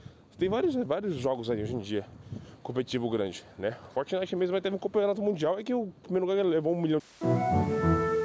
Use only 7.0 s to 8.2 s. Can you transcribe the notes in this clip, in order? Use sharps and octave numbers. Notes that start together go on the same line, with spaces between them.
B2 F#3 B3 E4 E5
F#5
F#2 D3 A3
A4
E2 E3 B3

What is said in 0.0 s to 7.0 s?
Você tem vários, vários jogos aí hoje em dia, competitivo grande, né? Fortnite mesmo vai ter um campeonato mundial é que o primeiro lugar levou um milhão